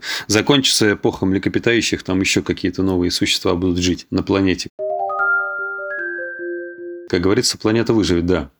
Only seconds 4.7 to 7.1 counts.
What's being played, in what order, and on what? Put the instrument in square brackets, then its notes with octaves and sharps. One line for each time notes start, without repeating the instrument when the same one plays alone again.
[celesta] G4 D#5
F5
D5 G5
D#6
G4 F6
D5
G4
D5
G#6
F4 G6
C5
F4
C5
F4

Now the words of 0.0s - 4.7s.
Закончится эпоха млекопитающих, там еще какие-то новые существа будут жить на планете.